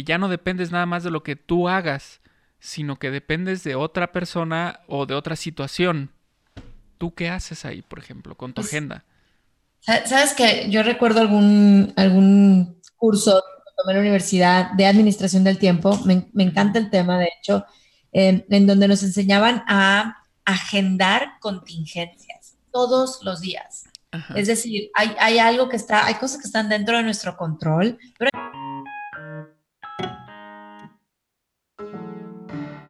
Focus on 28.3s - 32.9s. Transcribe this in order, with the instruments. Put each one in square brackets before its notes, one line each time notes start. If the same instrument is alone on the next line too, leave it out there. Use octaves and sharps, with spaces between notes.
[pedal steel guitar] B3 E4 G#4 A#4 C#5
C#3 A#5 C6
G#5
D#3 D5 F6 G6
G#5 E6
[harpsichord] F#3 F#4
[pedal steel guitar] G#3 D#4
[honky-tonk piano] G#3 E6
[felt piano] E3 F#3 A3
[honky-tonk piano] C2 D3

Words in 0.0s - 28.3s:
ya no dependes nada más de lo que tú hagas, sino que dependes de otra persona o de otra situación. ¿Tú qué haces ahí, por ejemplo, con tu pues, agenda? Sabes que yo recuerdo algún, algún curso que tomé en la universidad de administración del tiempo, me, me encanta el tema, de hecho, en donde nos enseñaban a agendar contingencias todos los días. Es decir, hay, hay, algo que está, hay cosas que están dentro de nuestro control, pero